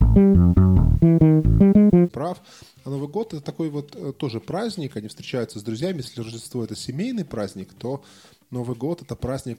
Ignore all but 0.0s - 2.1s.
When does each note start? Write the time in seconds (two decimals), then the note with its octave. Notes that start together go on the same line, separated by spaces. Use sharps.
0.01 A1
0.16 G3
0.35 F2
0.57 F#2
0.76 D#1
1.02 E3
1.21 D#3
1.45 A1
1.60 G3
1.75 G#3
1.93 F3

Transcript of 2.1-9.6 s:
прав, а Новый год это такой вот э, тоже праздник, они встречаются с друзьями, если Рождество это семейный праздник, то Новый год это праздник,